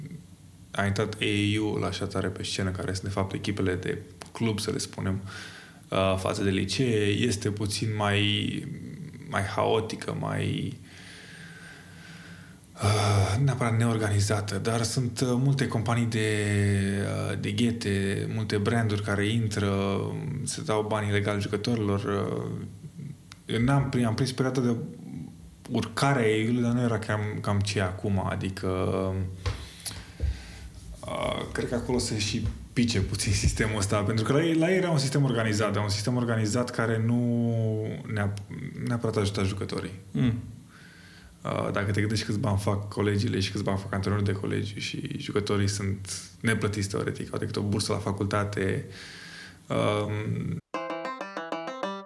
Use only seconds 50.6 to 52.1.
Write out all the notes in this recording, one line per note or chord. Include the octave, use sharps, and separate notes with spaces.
E3 C5
E3
C4
G3
E3
E3
C4
G3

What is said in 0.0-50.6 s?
a intrat AAU la așa tare pe scenă, care sunt de fapt echipele de club, să le spunem, uh, Uh, față de licee este puțin mai, mai haotică, mai uh, neapărat neorganizată, dar sunt uh, multe companii de, uh, de ghete, multe branduri care intră, se dau bani ilegal jucătorilor. Uh, am am prins perioada de urcare a ei, dar nu era cam, cam ce acum, adică uh, cred că acolo se și pice puțin sistemul ăsta, pentru că la ei, la ei era un sistem organizat, un sistem organizat care nu ne-a, neapărat ajutat jucătorii. Mm. Uh, dacă te gândești câți bani fac colegiile și câți bani fac antrenorii de colegi și jucătorii sunt neplătiți teoretic, au decât o bursă la facultate uh,